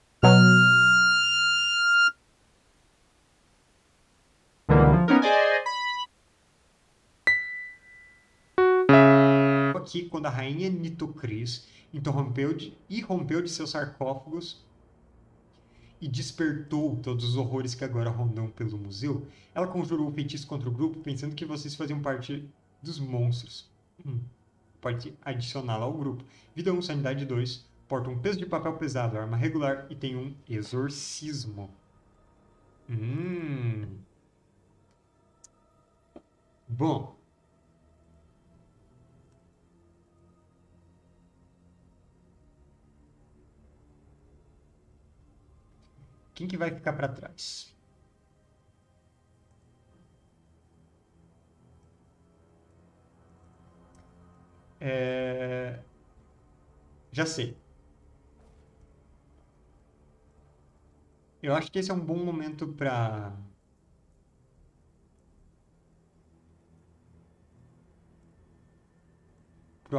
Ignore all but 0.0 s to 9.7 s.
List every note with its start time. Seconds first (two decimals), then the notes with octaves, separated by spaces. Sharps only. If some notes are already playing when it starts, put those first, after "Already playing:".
0.23 B2 F#3 F6
4.69 C#2 B2 D3 E3 G3 A#3
4.93 F3
5.08 A#3 B3 C#4 D#4 A#4
5.22 G#4 C5 D5 D#5 G#5
5.66 B5
7.27 B6
8.58 F#4
8.89 C#3 E5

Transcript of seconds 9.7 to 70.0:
aqui quando a rainha Nitocris interrompeu de, irrompeu de seus sarcófagos e despertou todos os horrores que agora rondam pelo museu. Ela conjurou o feitiço contra o grupo, pensando que vocês faziam parte dos monstros. Hum, pode adicioná-la ao grupo. Vida 1, Sanidade 2 porta um peso de papel pesado, arma regular e tem um exorcismo. Hum. Bom. Quem que vai ficar para trás? É... Já sei. Eu acho que esse é um bom momento para pro